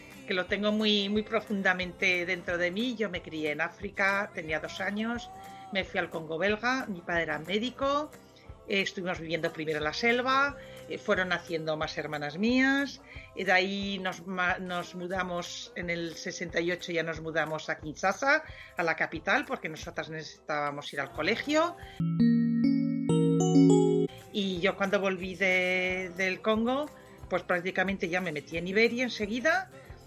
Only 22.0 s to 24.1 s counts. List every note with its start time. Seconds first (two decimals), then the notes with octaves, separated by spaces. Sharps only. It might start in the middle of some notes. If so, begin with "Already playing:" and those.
Already playing: E3 C#4
22.20 A#3
22.64 C#4
23.09 E3 A#4
23.40 F#4
23.55 C#4
23.70 G#4